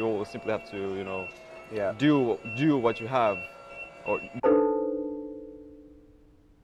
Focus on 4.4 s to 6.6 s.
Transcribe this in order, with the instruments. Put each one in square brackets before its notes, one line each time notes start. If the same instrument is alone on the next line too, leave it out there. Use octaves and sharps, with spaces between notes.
[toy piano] D4 D#4 A4 B4 C5 A5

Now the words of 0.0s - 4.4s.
You always simply have to, you know, yeah. do do what you have, or